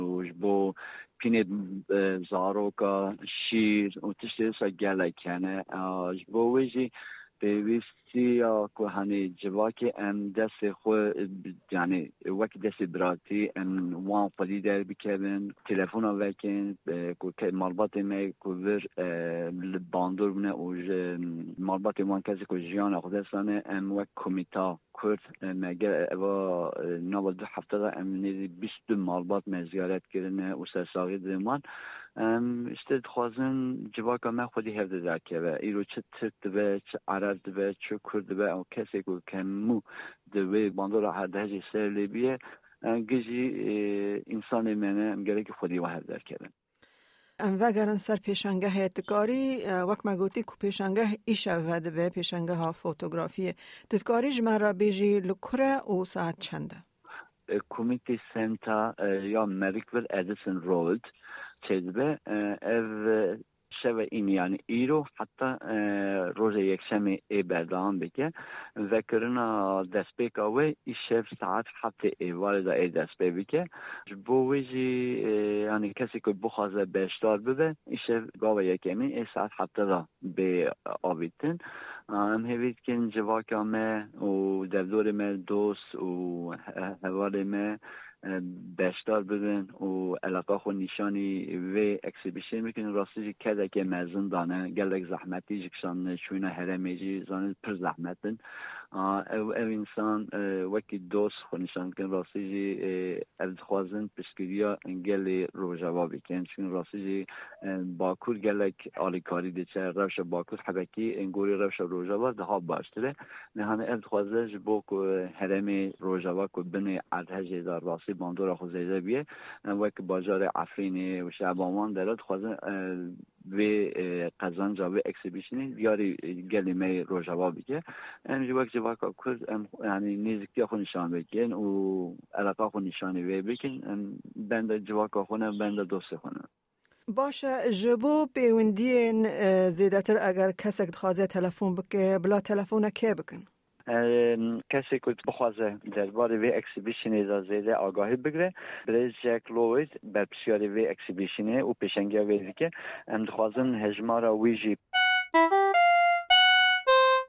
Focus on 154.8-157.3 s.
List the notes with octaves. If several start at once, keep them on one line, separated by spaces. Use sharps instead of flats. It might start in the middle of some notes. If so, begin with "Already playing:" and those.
F#5
E4
G4
F5
F#5
C5